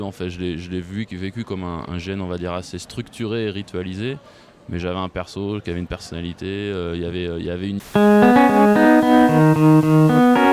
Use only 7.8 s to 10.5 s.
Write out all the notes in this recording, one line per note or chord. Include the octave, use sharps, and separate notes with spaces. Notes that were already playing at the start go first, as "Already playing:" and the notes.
G#3
B3
C#4
G#3
B3 D#4
B3
D#3
D#3
D#3
B3
C#4 F#4 A#4